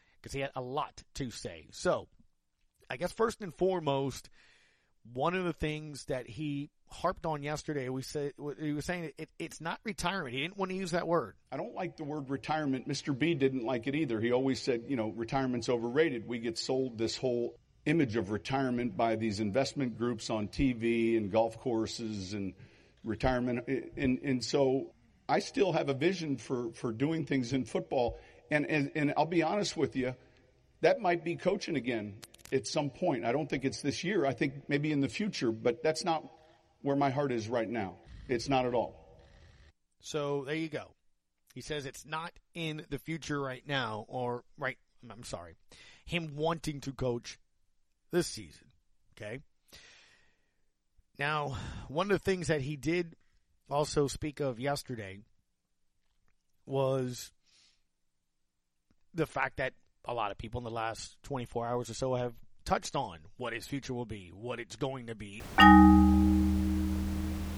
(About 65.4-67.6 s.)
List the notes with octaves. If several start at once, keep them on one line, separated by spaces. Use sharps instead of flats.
D#2 G3 D#4 G#5 A#6